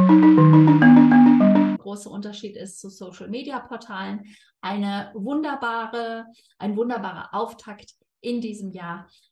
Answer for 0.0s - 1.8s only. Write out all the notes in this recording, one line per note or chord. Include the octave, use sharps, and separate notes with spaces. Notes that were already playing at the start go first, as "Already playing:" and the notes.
Already playing: F#3
D#4
D#4
D#3
D#4
D4
B3
D4
B3
D4
G3
D4